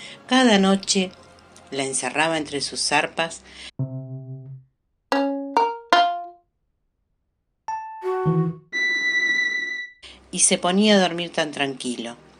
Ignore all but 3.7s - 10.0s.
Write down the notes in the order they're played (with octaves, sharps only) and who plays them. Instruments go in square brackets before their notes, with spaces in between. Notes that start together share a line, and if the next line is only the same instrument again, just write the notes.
[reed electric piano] C3
[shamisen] C#4
A#4
F4
[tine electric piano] A5
[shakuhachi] F#4
[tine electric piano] D#3 E3
[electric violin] B6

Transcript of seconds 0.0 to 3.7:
Cada noche la encerraba entre sus zarpas